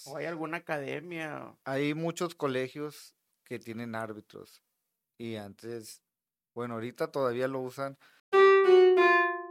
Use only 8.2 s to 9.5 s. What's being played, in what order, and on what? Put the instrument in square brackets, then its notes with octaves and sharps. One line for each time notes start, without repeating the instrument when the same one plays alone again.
[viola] G4
F#4
F4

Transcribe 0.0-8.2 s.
¿O hay alguna academia? Hay muchos colegios que tienen árbitros y antes, bueno, ahorita todavía lo usan,